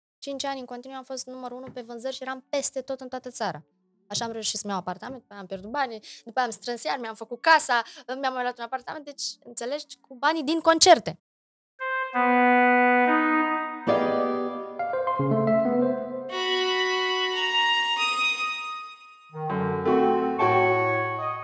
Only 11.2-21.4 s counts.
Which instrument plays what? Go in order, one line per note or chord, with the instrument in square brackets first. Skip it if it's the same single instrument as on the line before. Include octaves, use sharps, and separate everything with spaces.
[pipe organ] C5
B3
D#4
[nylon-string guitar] B3 G4 G#4 D5 D#5 F5
[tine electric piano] F5
C5
C6
C#3
A3
E5
B3
C5
[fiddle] F#4 B5
A#5
D#6
[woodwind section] D#3
[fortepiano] F#2 [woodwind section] D3
[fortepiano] A3 F#4 [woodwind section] C4
[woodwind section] A2 C#5 C#6 [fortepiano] F#4 G5 A5
[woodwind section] D#5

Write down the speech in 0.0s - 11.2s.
5 ani în continuu am fost numărul unu pe vânzări și eram peste tot în toată țara. Așa am reușit să-mi iau apartament, după am pierdut banii, după am strâns iar, mi-am făcut casa, mi-am mai luat un apartament, deci, înțelegi, cu banii din concerte.